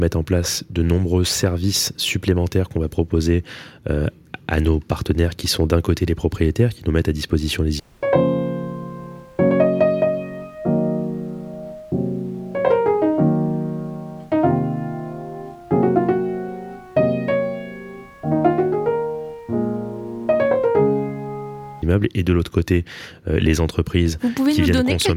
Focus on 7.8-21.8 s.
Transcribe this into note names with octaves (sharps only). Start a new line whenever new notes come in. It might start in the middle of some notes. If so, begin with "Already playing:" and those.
C#5
C#3 F3 A#3 C5
C#3 F#3 A#3 C#5
C#5
D#5
D#5
D#5
D#3 F#3 A#3
C3 F#3 A#3
C#5
C5
A#4
G#4
D#4
D#3 F#3 A#3
D#4
C3 D#3 A#3 F4
C3 F#3 A#3 G#4
F#4
F4
F#4
C3 F#3 A#3 D#5
C#5
D#3 A#3
D#4
F4
F#4
G#4
A#4
A#2 G#3
D#5
C#5
C5
A#4
C#3 G#3 G#4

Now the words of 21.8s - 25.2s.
immeubles et de l'autre côté euh, les entreprises. Vous pouvez qui nous donner consommer.